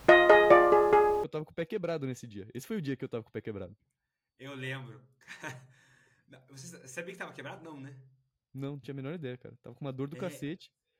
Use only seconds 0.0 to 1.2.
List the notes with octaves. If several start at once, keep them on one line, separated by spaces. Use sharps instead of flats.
F4 D#5
G#4 D#5
F4 D5
G#4
G#4